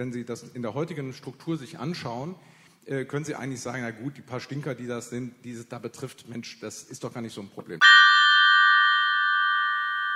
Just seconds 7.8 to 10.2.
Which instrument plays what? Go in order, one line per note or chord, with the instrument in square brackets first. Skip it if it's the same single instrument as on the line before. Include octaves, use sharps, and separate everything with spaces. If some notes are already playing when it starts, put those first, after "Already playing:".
[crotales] D6 F#6 G6 A6 A#6 G7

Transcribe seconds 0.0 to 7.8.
wenn Sie das in der heutigen Struktur sich anschauen, äh, können Sie eigentlich sagen, na gut, die paar Stinker, die das sind, die es da betrifft, Mensch, das ist doch gar nicht so ein Problem.